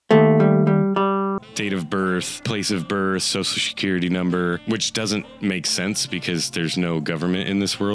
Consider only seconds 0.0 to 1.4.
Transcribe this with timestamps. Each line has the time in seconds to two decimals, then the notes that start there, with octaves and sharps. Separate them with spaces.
0.11 D#2 A3
0.40 G3
0.67 G3
0.96 G3